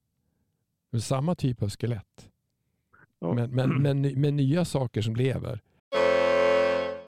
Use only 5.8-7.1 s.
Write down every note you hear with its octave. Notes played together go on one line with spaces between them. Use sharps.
F2 A3 C5 C#5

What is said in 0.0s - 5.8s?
Med samma typ av skelett. Ja. Men, men, men, med nya saker som lever.